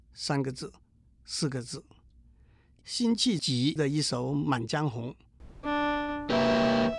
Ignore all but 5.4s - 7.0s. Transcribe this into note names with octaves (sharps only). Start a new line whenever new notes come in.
D4
A#3 G4 B4 E5